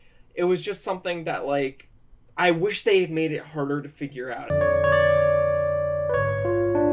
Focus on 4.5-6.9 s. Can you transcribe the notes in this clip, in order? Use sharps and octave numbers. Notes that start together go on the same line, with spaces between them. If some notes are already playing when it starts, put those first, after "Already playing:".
Already playing: F2 D3 D5
C#5
C#5
D5
B4
A1 G#2 C#5
F4
D4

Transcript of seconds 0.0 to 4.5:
It was just something that like I wish they had made it harder to figure out.